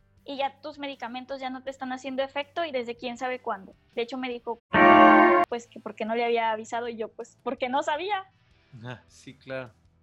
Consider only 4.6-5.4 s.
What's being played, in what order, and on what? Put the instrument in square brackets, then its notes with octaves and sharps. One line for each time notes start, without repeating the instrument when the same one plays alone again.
[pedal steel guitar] A3 D#4 G4 [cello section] F4 C#5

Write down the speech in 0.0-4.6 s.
y ya tus medicamentos ya no te están haciendo efecto y desde quién sabe cuándo. De hecho me dijo